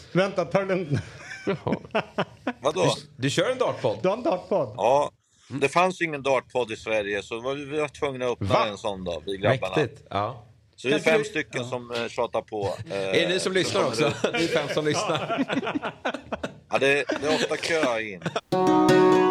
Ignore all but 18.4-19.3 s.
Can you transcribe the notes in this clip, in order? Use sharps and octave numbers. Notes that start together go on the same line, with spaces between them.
F#3
D#4
F#3 F#4 C#5
B4 C#5